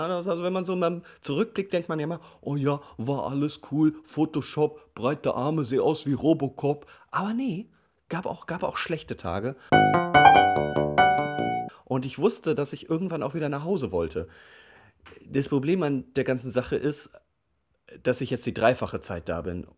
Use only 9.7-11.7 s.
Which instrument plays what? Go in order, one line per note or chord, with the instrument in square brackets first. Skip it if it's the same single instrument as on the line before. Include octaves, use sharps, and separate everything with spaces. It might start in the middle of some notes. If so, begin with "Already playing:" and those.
[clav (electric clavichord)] G#1 [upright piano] F#5
[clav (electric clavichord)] F3
[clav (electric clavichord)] D3 [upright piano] F#5
[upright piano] G5
[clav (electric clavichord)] G2 [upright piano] F#5
[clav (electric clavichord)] D2
D2
[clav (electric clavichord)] G3 [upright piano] F#5
[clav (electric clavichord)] D3
A#1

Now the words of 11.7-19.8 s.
Und ich wusste, dass ich irgendwann auch wieder nach Hause wollte. Das Problem an der ganzen Sache ist, dass ich jetzt die dreifache Zeit da bin.